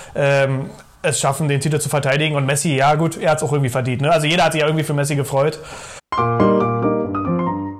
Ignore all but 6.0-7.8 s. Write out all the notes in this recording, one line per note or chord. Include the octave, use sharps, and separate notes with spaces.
C6
A#2 D6
G3 A#3 D#4 C6
A#2 D6
G3 A#3 D#4 D6
G2
D#6
F3 C4 D6
C6
G2 A#5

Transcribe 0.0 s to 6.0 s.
ähm, es schaffen, den Titel zu verteidigen. Und Messi, ja gut, er hat es auch irgendwie verdient. Ne? Also jeder hat sich ja irgendwie für Messi gefreut.